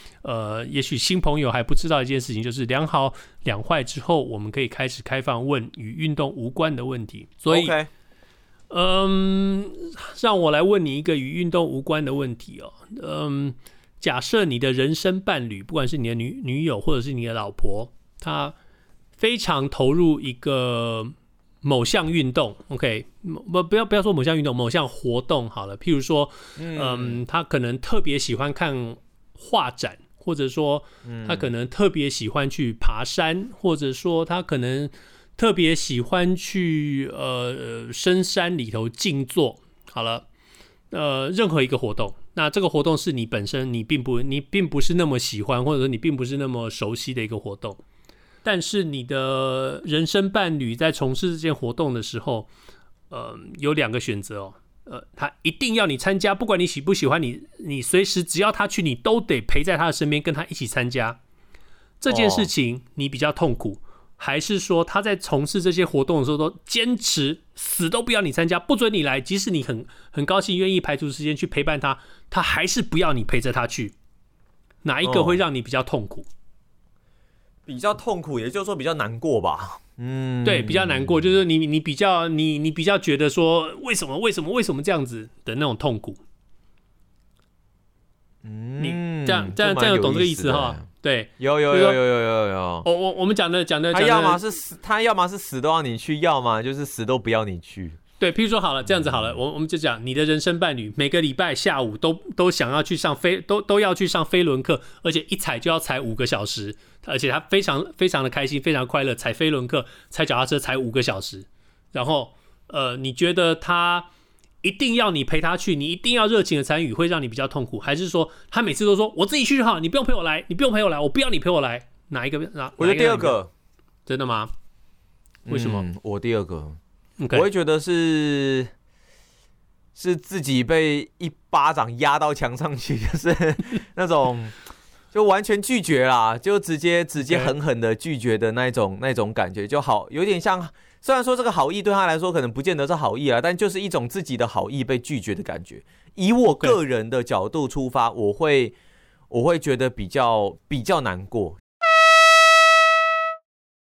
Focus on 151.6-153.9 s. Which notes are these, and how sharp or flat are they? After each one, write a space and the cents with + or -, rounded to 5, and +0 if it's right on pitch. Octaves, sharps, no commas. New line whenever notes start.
E5 -25